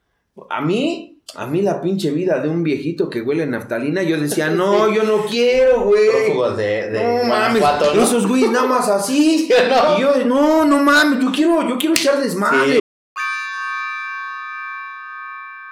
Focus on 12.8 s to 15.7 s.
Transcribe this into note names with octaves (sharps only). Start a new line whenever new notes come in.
C#6 D#6 G6 A6 D7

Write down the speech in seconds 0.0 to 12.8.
A mí, a mí la pinche vida de un viejito que huele a naftalina, yo decía, no, yo no quiero, güey. de, de no mames, esos güeyes nada más así. no. Y yo, no, no mames, yo quiero, yo quiero echar desmadre.